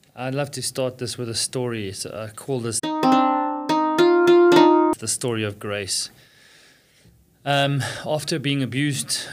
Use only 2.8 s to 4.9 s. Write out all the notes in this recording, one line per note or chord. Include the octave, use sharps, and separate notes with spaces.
D#4
C4
D4
D#4
F4
F4
D4 D#4